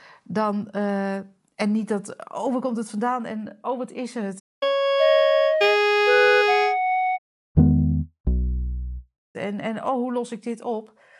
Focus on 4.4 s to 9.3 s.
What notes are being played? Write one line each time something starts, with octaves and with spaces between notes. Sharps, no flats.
C#5
D#5
G#4
B4
F#5
E2 D#3 G#3 B3
B1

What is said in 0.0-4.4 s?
dan... eh, en niet dat, oh, waar komt het vandaan? En oh, wat is het?